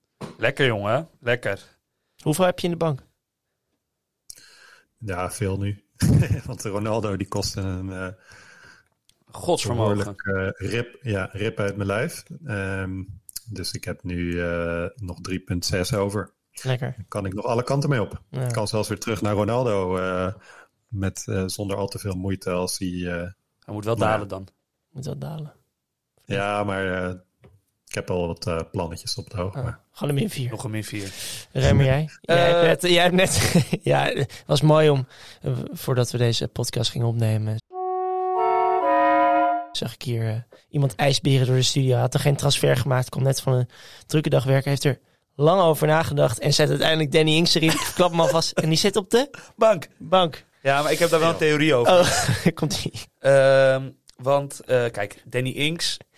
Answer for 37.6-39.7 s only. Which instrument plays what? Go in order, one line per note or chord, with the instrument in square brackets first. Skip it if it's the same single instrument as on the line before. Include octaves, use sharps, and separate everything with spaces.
[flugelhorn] F#4
[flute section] A4 F5 A#5
[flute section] D#4 C#5 B5 [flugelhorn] F5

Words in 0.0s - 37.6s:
Lekker jongen, lekker. Hoeveel heb je in de bank? Ja, veel nu. Want Ronaldo die kostte een eh Godsvermogen. eh, rip, ja, rip uit mijn lijf. Ehm, dus ik heb nu eh, nog 3,6 over. Lekker. Daar kan ik nog alle kanten mee op. Ja. Ik kan zelfs weer terug naar Ronaldo. eh, met, eh, zonder al te veel moeite als hij... eh, Hij moet wel dalen dan. Moet dat dalen. ja, maar eh, ik heb al wat eh, plannetjes op het oog. Ah, maar- gewoon een min 4. Nog een min 4. Remmer jij? jij, Eh, hebt net, jij hebt net... ja, het was mooi om... eh, voordat we deze podcast gingen opnemen...